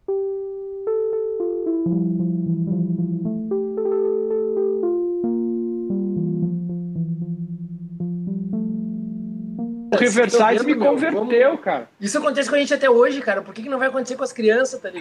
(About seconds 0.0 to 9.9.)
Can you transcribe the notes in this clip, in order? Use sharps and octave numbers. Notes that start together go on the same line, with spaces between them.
G4
A4
A4
F4
E4
F3
G3
F3
E3
G3
F3
F3
A3
G4
A4
G4
A4
A4
A4
G4
F4
A#3
G3
E3
F3
F3
E3
F3
F3
G3
A3
A#3